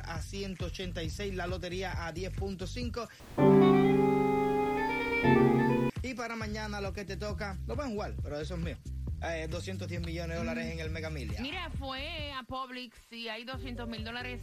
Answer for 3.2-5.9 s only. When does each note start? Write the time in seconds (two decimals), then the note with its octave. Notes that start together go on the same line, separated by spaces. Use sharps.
3.38 D3 G3 C4 D4
3.49 E4
3.61 F#4
3.72 G4
3.84 G#4
4.66 G#4
4.77 A4
4.89 A#4
5.00 A#4
5.11 A#4
5.23 C#2 C3 F3 A#3 A4
5.35 G4
5.46 G#4
5.58 A4
5.69 B4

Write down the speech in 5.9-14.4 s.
y para mañana lo que te toca, lo pueden jugar, pero eso es mío. Eh, 210 millones de dólares en el Mega. Mira, fue a Publix y hay 200 mil dólares